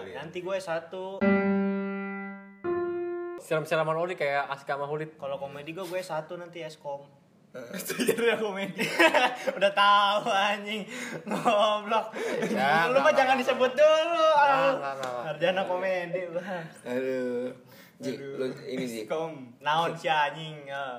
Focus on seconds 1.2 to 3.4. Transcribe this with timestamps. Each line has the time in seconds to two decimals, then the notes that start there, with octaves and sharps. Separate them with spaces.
1.21 G3
2.64 F4